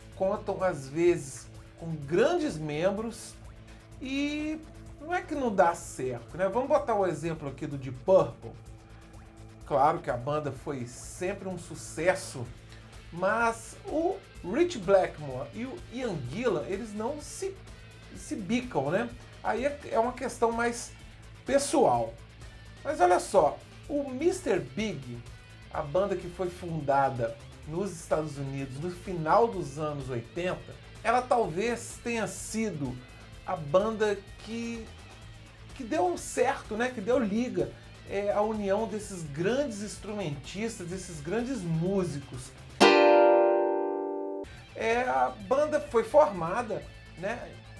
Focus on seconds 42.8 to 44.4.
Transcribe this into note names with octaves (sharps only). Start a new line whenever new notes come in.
D4 F4 G4 A#4 B4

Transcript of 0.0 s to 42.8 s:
contam às vezes com grandes membros e não é que não dá certo, né? Vamos botar o exemplo aqui do Deep Purple. Claro que a banda foi sempre um sucesso mas o Rich Blackmore e o Ian Gillan, eles não se, se bicam, né? Aí é, é uma questão mais pessoal. Mas olha só, o Mr. Big, a banda que foi fundada nos Estados Unidos no final dos anos 80, ela talvez tenha sido a banda que, que deu certo, né? que deu liga. É a união desses grandes instrumentistas, desses grandes músicos